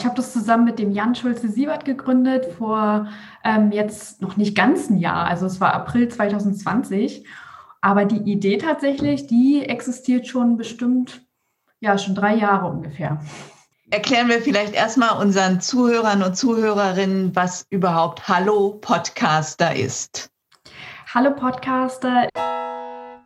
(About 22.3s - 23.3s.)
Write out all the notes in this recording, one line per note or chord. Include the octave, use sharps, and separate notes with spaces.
B3 E5 G#5 A#5 E6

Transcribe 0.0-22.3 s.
habe das zusammen mit dem Jan Schulze-Siebert gegründet vor ähm, jetzt noch nicht ganz ein Jahr. Also es war April 2020. Aber die Idee tatsächlich, die existiert schon bestimmt, ja, schon drei Jahre ungefähr. Erklären wir vielleicht erstmal unseren Zuhörern und Zuhörerinnen, was überhaupt Hallo Podcaster ist. Hallo Podcaster